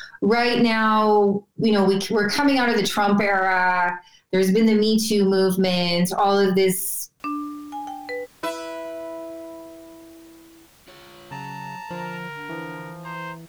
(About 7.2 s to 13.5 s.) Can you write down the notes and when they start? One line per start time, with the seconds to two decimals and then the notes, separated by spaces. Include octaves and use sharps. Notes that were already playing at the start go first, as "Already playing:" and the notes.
7.24 D4
7.72 G#5
7.87 G5
8.09 B4
8.43 E4 B4 E5
10.88 F4 C#5
11.31 C#3 F#3 A5 A#5
11.91 D3 F3 D4 A#4
12.49 E3 F3
13.05 C5 A#5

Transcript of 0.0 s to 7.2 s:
right now, you know, we, we're coming out of the Trump era. There's been the Me Too movement, all of this.